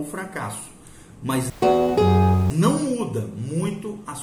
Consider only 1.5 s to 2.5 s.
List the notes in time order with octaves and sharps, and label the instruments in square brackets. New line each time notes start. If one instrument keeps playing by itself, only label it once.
[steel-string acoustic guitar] E2 F#4
[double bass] F#2 [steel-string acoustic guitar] G#4